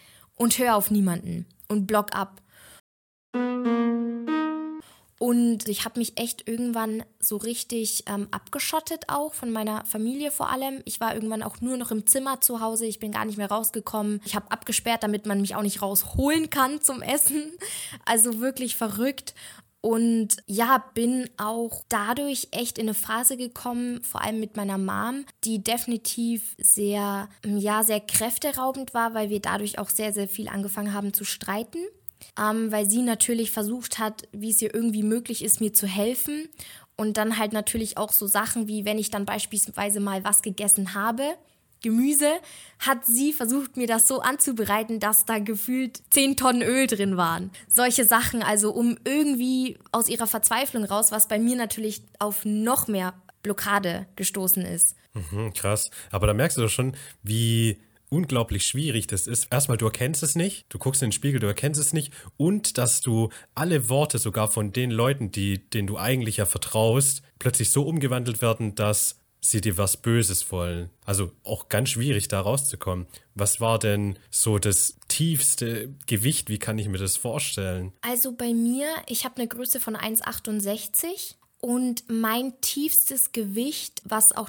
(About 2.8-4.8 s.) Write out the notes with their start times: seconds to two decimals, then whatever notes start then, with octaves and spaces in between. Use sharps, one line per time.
3.34 B3
3.65 A#3
4.27 D#4